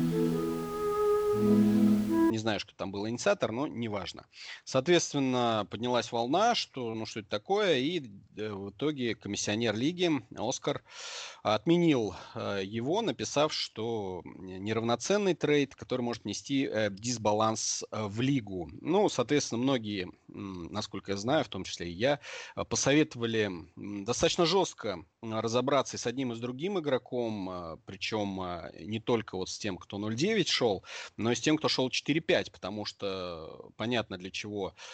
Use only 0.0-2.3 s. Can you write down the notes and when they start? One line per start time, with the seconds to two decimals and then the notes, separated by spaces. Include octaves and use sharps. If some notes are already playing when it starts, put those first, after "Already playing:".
Already playing: E3 B3 E4
0.11 A4
0.31 G#4
1.30 A2 G#3 B3 E4
2.08 E4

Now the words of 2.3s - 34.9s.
Не знаю, что там был инициатор, но неважно. Соответственно, поднялась волна, что, ну, что это такое, и э, в итоге комиссионер лиги Оскар отменил э, его, написав, что неравноценный трейд, который может нести дисбаланс в лигу. Ну, соответственно, многие, насколько я знаю, в том числе и я, посоветовали достаточно жестко разобраться и с одним, и с другим игроком, а, причем а, не только вот с тем, кто 0.9 шел, но и с тем, кто шел 4.5, потому что понятно, для чего